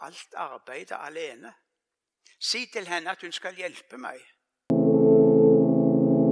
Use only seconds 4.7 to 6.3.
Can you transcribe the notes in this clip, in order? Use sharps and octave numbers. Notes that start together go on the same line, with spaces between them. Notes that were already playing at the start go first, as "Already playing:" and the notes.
Already playing: C#3 E3 A3 C4
A4